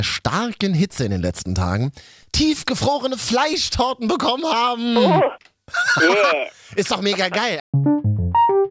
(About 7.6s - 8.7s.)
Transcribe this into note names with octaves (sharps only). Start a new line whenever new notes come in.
C#3
D4
G#2
F2
A#5
G4